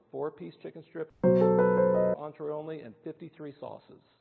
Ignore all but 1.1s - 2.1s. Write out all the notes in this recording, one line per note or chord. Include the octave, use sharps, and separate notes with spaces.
B2 F#3 C5
A4
B4
C5
D#5